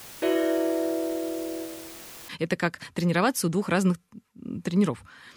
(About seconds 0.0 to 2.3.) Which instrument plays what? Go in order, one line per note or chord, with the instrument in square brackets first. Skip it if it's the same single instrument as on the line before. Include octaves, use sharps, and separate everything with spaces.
[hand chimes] E4 F#4 B4 D5 E5